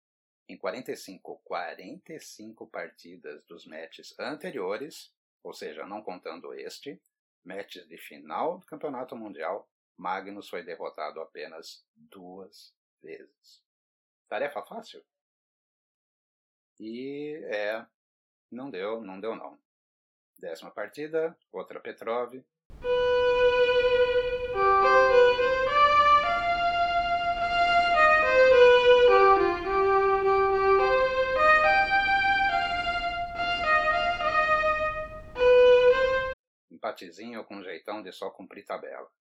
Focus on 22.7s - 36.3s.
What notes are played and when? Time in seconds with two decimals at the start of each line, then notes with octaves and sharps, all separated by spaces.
22.84 B4
24.55 G4
24.83 C5
25.12 B4
25.40 C5
25.69 D5
26.26 F5
27.40 F5
27.96 D#5
28.25 C5
28.53 B4
29.10 G4
29.38 F4
29.67 G4
30.24 G4
30.52 G4
30.81 C5
31.38 D#5
31.66 G5
32.51 F5
33.37 F5
33.65 D#5
33.93 F5
34.22 D#5
35.36 B4
35.92 C5